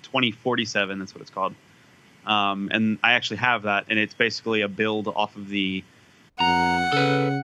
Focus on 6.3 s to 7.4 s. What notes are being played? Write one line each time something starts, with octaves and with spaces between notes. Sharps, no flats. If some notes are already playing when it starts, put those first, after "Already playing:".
F2 F#5 A#5
C#3 A4 B4